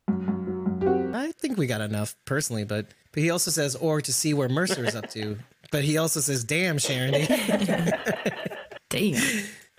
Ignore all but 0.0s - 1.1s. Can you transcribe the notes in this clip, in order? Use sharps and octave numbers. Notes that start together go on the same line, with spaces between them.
F#2
F#2
F#3
F#2
G4
C4 F#4